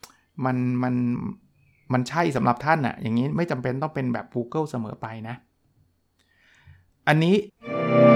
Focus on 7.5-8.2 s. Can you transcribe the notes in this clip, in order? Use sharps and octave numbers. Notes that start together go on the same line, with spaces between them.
C3 E3 A#3 D5